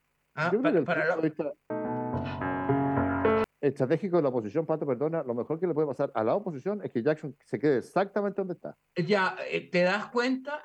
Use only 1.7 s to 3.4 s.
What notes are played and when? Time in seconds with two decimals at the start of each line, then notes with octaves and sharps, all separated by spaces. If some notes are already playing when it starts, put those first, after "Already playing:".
Already playing: B2 A3 D#4
1.85 B2
2.13 F#1
2.41 F#2
2.69 C#3
2.97 F#1
3.25 A3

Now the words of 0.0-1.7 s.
Ah, yo creo que para, punto de vista